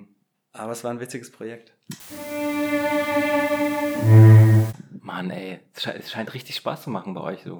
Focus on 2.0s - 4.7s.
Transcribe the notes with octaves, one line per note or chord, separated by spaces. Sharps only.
D4
A2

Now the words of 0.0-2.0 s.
Aber es war ein witziges Projekt.